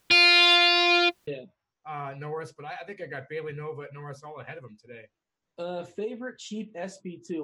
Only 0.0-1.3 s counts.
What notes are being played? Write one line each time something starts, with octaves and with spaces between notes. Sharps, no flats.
F4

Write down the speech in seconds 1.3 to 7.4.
Yeah. Uh, Norris, but I, I think I got Bailey Nova at Norris all ahead of him today. Uh, favorite cheap SP2.